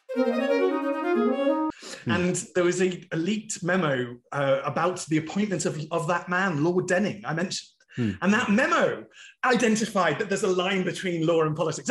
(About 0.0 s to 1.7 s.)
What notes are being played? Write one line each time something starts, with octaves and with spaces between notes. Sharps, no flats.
C5
C4 A#4
A#3 C5
D#5
C4 C#5
C#4 A#4
F#4
D#4
D#4
D#4
F4
A#3 G#4
C4
C#5
C#4
D#4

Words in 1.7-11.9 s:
Hmm. And there was a, leaked memo uh, about the appointment of, of that man, Lord Denning, I mentioned. Hmm. And that memo identified that there's a line between law and politics.